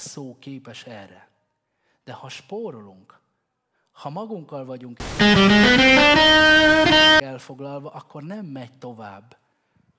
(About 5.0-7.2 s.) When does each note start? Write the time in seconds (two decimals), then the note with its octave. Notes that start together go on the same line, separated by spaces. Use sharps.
5.21 G#3
5.36 G3
5.50 G#3
5.63 B3
5.78 C4
5.97 D4
6.16 D#4
6.86 F4
6.92 D#4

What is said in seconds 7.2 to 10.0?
elfoglalva, akkor nem megy tovább.